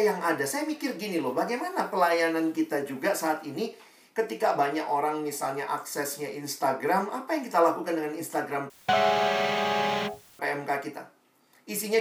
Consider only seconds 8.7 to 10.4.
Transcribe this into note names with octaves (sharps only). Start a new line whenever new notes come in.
G3 G#3 G#4 C#5 E5 F#5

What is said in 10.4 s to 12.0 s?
PMK kita? Isinya